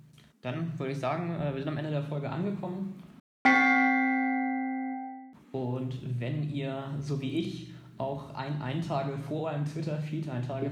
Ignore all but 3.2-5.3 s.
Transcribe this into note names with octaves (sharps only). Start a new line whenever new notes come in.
C4 G5 B6 C7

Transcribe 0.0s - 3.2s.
Dann würde ich sagen, äh, wir sind am Ende der Folge angekommen